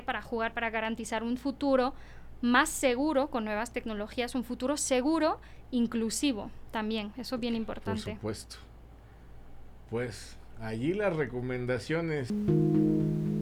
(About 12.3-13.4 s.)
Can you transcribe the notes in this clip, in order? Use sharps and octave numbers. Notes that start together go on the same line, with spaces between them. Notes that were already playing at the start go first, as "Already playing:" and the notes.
Already playing: G#3
D#3 F4
G#3 D#4
D#3
G#3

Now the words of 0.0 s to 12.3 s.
para jugar, para garantizar un futuro más seguro con nuevas tecnologías, un futuro seguro, inclusivo también. Eso es bien importante. Por supuesto. Pues Allí las recomendaciones.